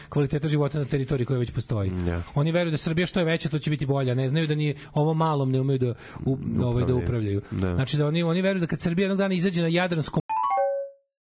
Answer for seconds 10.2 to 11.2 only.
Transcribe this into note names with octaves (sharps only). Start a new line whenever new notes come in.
A5
B5
C#6
G5
C#5